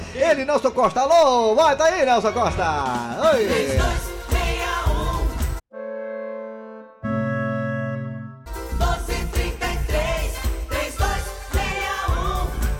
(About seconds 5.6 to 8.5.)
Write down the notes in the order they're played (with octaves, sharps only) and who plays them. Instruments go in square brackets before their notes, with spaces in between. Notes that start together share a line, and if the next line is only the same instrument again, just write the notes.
[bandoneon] A3 [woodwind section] C5 C#5
[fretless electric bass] A2 A3 C4 [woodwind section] C3 [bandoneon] C#5 E5